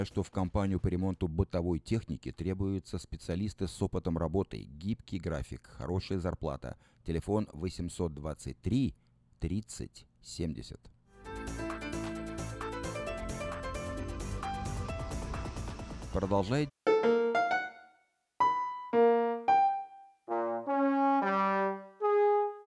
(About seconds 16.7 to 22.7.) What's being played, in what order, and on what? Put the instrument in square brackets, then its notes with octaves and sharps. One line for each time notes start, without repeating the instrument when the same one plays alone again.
[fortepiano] A4
A#3
F5
F#5
[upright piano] B5
A#3
G5
[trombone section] A#2
C#4
G3
G#4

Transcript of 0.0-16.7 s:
что в компанию по ремонту бытовой техники требуются специалисты с опытом работы, гибкий график, хорошая зарплата. Телефон 823 30 70. Продолжает